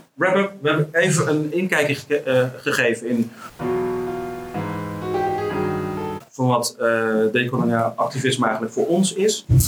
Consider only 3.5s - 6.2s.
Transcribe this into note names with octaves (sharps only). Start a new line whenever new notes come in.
E2 B2 F#3 F4
F4
G#2 E3
F#4
G4
G4
G#4
G2 D#3 F#3 G#4
A4